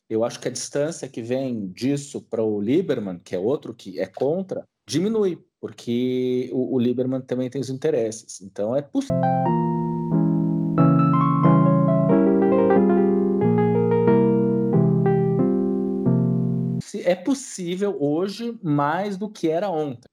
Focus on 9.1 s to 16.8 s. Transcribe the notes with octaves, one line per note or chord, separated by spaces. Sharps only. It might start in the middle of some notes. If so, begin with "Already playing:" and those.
Already playing: C3 F3 C4 C5 E5
G5
E3 A#3 F4 A#5
E3 G#3 C#4 E4
C#3 E3 A#3 C#4 E6
E6
C6
C#6
C#3 E3 G3 C#4 C6
C#5
E5
G3 C#4 E4 A#4
G4
G4
C5
A#4
G4
G3 C4 F4 G#4
F4
G4
A#2 F3 A#3 G#4
G#4
A#4
A#4
C3 G3 A#3 E4 A#4
C3 E3 G#3 G4
G4
G3 C4 F4
C3 F3 A#3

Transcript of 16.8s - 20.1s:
é possível hoje mais do que era ontem.